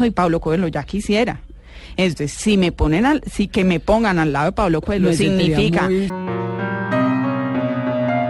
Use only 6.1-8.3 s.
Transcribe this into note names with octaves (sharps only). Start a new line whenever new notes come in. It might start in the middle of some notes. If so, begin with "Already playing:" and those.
Already playing: F#3
A#2
G3
C3 D#5
C#4
B2
B2
F5